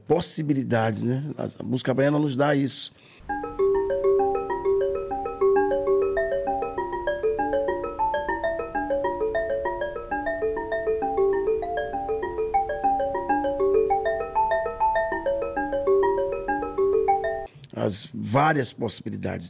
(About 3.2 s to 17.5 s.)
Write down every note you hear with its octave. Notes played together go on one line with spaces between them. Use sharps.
D4
A#4
G4
E4
C#5
G4
C#4
A#4
F4
G4
C#5
A#4
C#4
A#4
G4
D4
C#5
G4
A#4
E5
C#5
C#4
A#4
F4
F4
D5
A4
D4
C#5
F4
A#4
A5
D5
E4
E5
A#4
D4
C#5
F4
A4
E5
C#5
F4
D5
A#4
D4
E5
A4
E4
E5
A4
C#4
G4
E4
A4
F5
D5
C#4
A4
F4
A4
G5
D5
C#4
C#5
F4
D4
C#5
G4
A4
G5
E5
A#4
A5
E5
A#4
A5
E5
E4
C#5
A#4
D4
C#5
G4
F4
C#5
A#4
D4
A#4
G4
A4
G5
E5